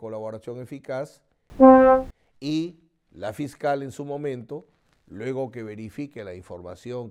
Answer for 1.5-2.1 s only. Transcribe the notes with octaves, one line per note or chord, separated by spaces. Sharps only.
C4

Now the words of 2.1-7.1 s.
y la fiscal en su momento, luego que verifique la información